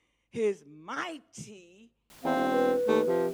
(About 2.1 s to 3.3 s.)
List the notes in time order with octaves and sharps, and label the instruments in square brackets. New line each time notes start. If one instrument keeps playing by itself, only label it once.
[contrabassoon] E2 [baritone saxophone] C4 [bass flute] F5
[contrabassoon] E1
[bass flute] B4
[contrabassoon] D#2 [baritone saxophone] A3
[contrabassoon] C3 [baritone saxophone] F3